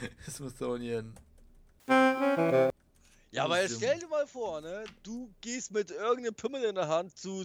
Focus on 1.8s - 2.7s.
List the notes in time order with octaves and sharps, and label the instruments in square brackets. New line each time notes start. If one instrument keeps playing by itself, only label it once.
[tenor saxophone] C4
C#4
E3
C3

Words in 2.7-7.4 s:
Ja, aber stell dir mal vor, ne? Du gehst mit irgendeinem Pimmel in der Hand zu,